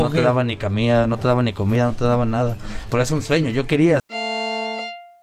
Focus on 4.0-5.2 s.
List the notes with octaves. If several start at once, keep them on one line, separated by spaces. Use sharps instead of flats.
A3 F5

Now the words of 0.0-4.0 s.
no te, daban ni comida, no te daban ni comida, no te daban nada. Pero es un sueño. Yo quería